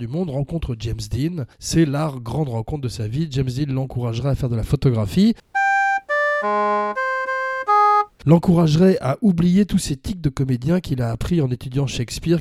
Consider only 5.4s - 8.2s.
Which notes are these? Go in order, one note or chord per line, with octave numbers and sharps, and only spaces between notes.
G5
D5
G#3
C5
C5
G#4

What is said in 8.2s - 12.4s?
l'encouragerait à oublier tous ces tics de comédien qu'il a appris en étudiant Shakespeare,